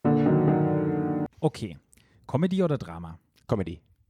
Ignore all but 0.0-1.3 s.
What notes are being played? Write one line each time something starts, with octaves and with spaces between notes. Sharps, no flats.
A#2 D3
D#3 F#3
D#3 F#3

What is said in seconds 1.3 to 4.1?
Okay. Comedy oder Drama? Comedy.